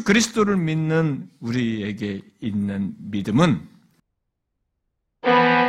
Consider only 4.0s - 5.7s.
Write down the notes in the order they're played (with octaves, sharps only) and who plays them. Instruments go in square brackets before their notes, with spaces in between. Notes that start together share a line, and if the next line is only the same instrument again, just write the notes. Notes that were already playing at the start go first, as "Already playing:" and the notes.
[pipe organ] E3 F3 [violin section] B3 B5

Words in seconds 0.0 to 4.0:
그리스도를 믿는 우리에게 있는 믿음은